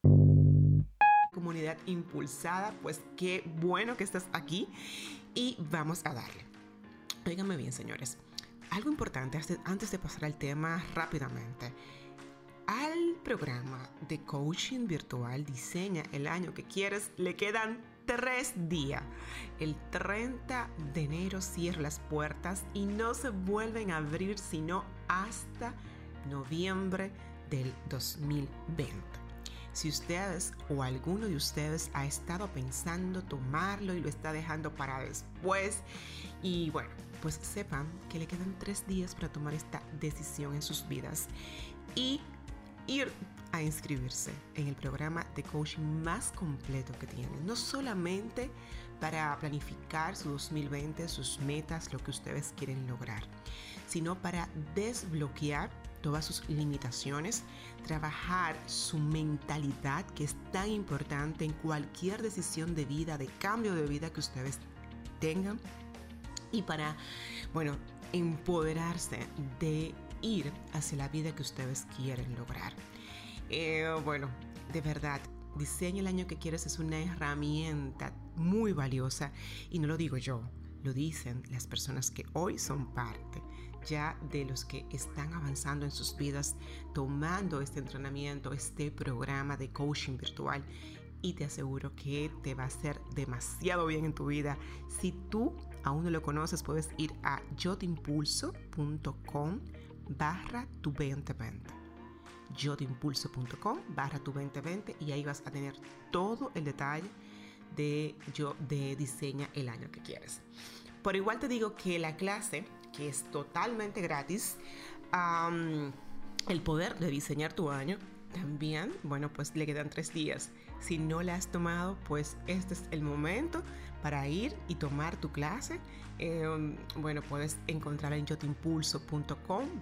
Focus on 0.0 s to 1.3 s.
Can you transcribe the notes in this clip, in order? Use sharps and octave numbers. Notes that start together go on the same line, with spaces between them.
G1
G#5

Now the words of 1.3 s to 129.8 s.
comunidad impulsada, pues qué bueno que estás aquí y vamos a darle. Óigame bien, señores. Algo importante antes de pasar al tema rápidamente. Al programa de coaching virtual Diseña el año que quieres le quedan tres días. El 30 de enero cierra las puertas y no se vuelven a abrir sino hasta noviembre del 2020. Si ustedes o alguno de ustedes ha estado pensando tomarlo y lo está dejando para después, y bueno, pues sepan que le quedan tres días para tomar esta decisión en sus vidas y ir a inscribirse en el programa de coaching más completo que tienen. No solamente para planificar su 2020, sus metas, lo que ustedes quieren lograr, sino para desbloquear todas sus limitaciones, trabajar su mentalidad que es tan importante en cualquier decisión de vida, de cambio de vida que ustedes tengan y para, bueno, empoderarse de ir hacia la vida que ustedes quieren lograr. Eh, bueno, de verdad, diseño el año que quieres es una herramienta muy valiosa y no lo digo yo, lo dicen las personas que hoy son parte ya de los que están avanzando en sus vidas, tomando este entrenamiento, este programa de coaching virtual y te aseguro que te va a hacer demasiado bien en tu vida. Si tú aún no lo conoces, puedes ir a yotimpulso.com barra tu 2020 yotimpulso.com barra tu 2020 y ahí vas a tener todo el detalle de yo de diseña el año que quieres. Por igual te digo que la clase, que es totalmente gratis, el poder de diseñar tu año, también, bueno, pues le quedan tres días. Si no la has tomado, pues este es el momento para ir y tomar tu clase. Em, bueno, puedes encontrarla en yotimpulso.com